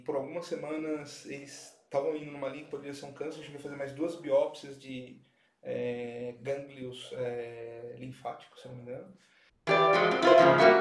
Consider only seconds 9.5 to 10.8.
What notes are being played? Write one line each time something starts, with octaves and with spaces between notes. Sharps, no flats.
E3 G4 D5
F3 F#3 G#3
C4
E4 F4 C5
G#2 C#3 F3 A#3
G3 A#3 D4 F#4 E5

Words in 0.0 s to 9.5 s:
por algumas semanas eles estavam indo numa linha que poderia ser um câncer. Eu cheguei a fazer mais duas biópsias de é, gânglios é, linfáticos, se não me engano,